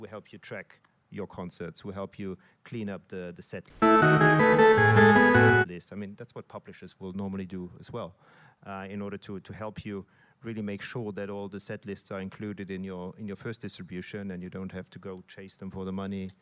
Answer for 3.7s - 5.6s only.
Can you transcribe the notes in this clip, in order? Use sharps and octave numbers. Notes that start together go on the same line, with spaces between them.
A3 E4
D#3 F#4
D#3 G#4
A3 B4
A3 A4
A2 G#4
G#3 A4
B3 G#4
A2 F#4